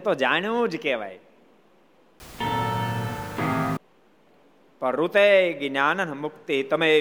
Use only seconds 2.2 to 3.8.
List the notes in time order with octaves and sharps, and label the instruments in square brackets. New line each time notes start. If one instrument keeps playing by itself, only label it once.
[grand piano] G#1 G7 [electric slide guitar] A#2 F#3 A#5 [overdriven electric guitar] A4
[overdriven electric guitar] D#2 D#3 [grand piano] A2 C3 E3 [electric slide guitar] G4 G#4 F5